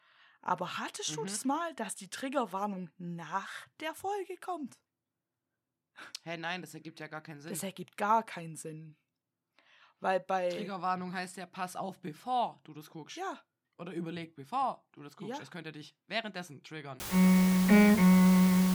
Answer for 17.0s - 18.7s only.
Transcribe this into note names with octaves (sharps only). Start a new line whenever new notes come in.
F#3
G#3
F#3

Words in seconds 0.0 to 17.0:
Aber hattest du Mhm. das mal, dass die Triggerwarnung nach der Folge kommt? Hä, nein, das ergibt ja gar keinen Sinn. Das ergibt gar keinen Sinn. Weil bei. Triggerwarnung heißt ja, pass auf, bevor du das guckst. Ja, Oder überleg, bevor du das guckst. Ja. Das könnte dich währenddessen triggern.